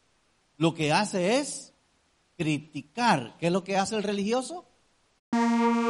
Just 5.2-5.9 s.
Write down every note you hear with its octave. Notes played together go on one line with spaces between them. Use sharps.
A#3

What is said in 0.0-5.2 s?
lo que hace es criticar. ¿Qué es lo que hace el religioso?